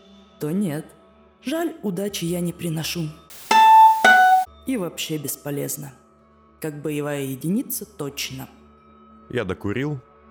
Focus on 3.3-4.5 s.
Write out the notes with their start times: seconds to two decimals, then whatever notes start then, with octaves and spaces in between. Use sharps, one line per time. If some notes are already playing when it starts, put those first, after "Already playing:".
3.51 A5
4.04 F#5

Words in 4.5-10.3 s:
И вообще бесполезно. Как боевая единица точно. Я докурил,